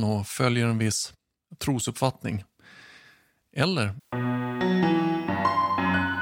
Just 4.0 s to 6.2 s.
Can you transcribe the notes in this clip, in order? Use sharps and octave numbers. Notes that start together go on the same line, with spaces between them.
B2
F#3
E3
G2
C6
F#2
F#6